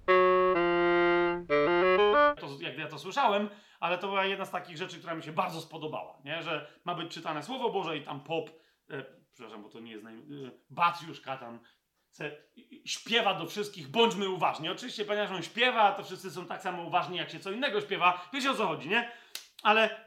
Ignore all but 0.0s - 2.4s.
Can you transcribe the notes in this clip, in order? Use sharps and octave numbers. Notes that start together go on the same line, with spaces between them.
F#3
F3
D3
F3
F#3
G#3
D4